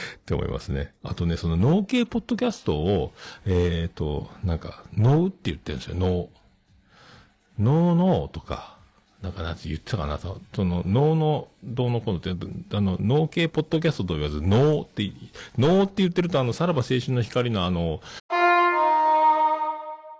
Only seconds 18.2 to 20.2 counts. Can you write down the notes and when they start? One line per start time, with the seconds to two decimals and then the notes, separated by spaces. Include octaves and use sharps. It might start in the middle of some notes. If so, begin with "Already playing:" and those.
18.31 F4
18.74 D#4